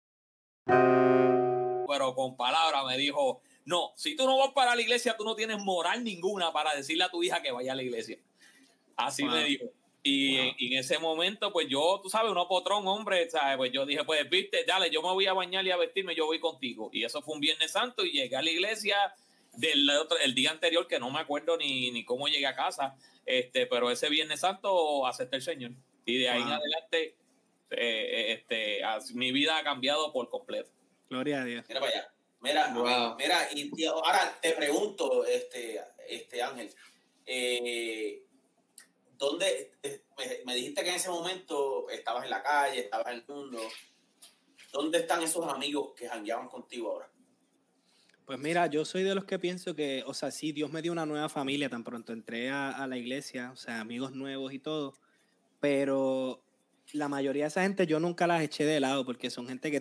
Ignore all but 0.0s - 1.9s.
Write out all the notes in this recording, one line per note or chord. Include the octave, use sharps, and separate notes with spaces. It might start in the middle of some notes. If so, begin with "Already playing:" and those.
C3 F#4 D#5